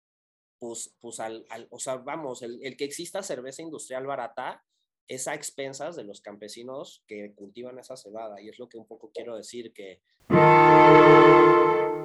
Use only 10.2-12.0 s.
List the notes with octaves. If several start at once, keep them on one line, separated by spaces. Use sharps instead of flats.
D#3 F4 A4